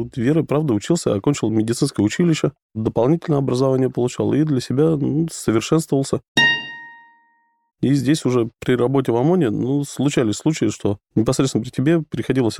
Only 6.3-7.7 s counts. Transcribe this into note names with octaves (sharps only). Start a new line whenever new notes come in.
A#5